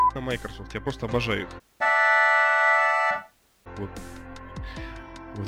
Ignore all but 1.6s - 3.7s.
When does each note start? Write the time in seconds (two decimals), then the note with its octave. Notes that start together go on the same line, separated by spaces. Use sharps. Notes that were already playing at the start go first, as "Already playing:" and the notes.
1.81 D5 E5 F#5 A5